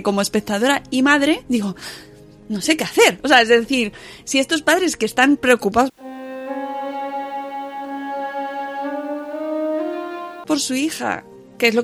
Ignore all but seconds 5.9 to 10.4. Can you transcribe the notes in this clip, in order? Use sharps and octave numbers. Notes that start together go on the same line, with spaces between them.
C4
C#4
C#4
D4
D#4
F4